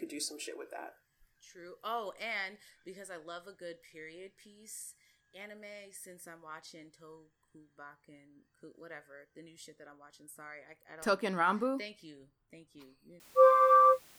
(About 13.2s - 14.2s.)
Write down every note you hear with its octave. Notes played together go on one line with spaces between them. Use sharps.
C5 D6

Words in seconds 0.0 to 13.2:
could do some shit with that. True. Oh, and because I love a good period piece anime, since I'm watching Tokubaken, whatever the new shit that I'm watching. Sorry, I, I don't. Touken Ranbu. Thank you, thank you. You